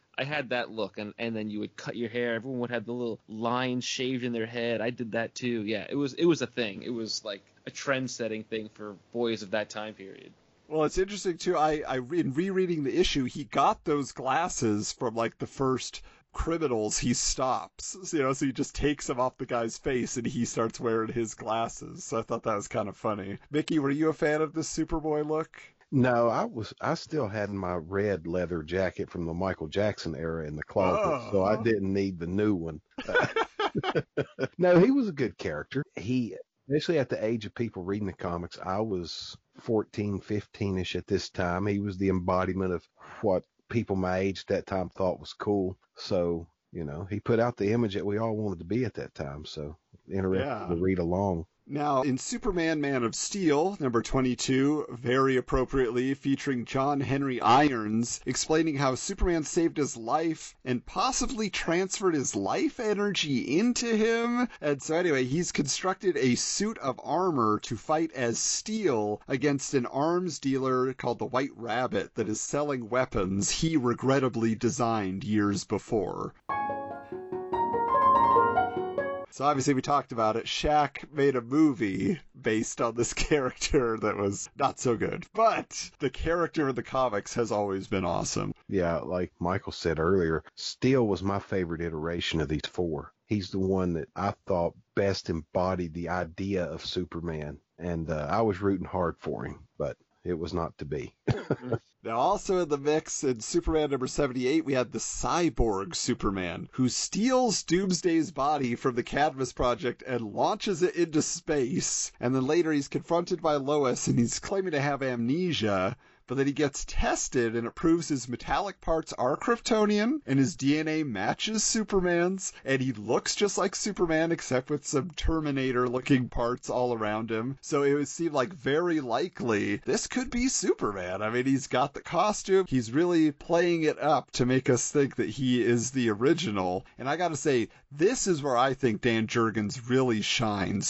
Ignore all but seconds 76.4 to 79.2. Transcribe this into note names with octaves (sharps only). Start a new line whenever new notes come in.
G#5 C#6
C#5
F5
F#4
F#4
F#4 A#5
A#4 A#5
C6
C#5
C6
C#5 A#5
C6
A#5
A#4
F5 F#5
F#4
C#5